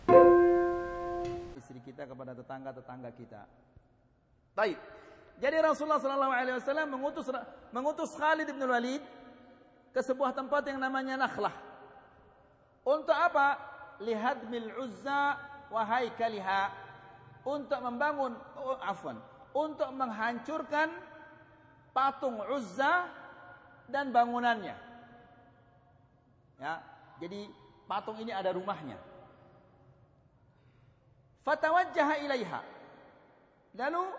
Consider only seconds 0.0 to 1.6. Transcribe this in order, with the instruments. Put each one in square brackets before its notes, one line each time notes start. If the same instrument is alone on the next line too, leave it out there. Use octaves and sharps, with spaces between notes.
[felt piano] F4 C5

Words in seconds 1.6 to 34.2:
istri kita, kepada tetangga-tetangga kita. Baik. Jadi Rasulullah sallallahu alaihi wasallam mengutus mengutus Khalid bin Walid ke sebuah tempat yang namanya Nakhlah. Untuk apa? Lihat mil Uzza wa haikaliha. Untuk membangun oh, afwan, untuk menghancurkan patung Uzza dan bangunannya. Ya, jadi patung ini ada rumahnya. Fatawajjaha ilaiha. Lalu